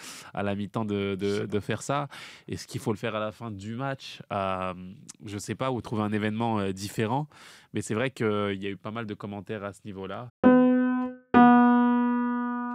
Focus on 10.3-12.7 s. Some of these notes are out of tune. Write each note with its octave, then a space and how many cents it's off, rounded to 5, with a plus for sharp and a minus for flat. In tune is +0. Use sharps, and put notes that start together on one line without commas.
B3 +35
B3 -30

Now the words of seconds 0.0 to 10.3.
à la mi-temps de, faire ça? Est-ce qu'il faut le faire à la fin du match? Euh, Je sais pas, ou trouver un événement différent. Mais c'est vrai qu'il y a eu pas mal de commentaires à ce niveau-là.